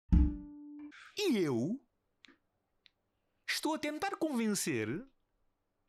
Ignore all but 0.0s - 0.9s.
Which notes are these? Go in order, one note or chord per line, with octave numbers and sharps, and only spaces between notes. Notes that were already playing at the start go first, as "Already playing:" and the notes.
D4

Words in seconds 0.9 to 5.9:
e eu estou a tentar convencer